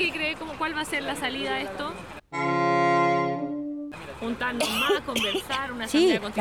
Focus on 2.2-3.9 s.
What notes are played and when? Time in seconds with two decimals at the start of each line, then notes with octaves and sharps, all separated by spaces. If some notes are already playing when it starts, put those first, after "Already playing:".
2.33 C#3 F3
3.37 D4